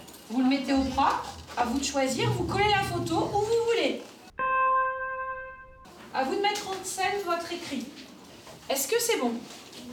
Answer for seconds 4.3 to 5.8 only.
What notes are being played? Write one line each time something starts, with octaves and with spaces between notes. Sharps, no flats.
C5